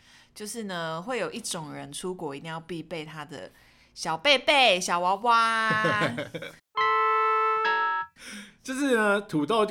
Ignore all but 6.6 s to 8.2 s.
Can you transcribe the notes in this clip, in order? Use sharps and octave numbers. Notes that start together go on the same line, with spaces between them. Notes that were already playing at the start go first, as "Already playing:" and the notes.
A4 C6 B6
A#5 E6 G#6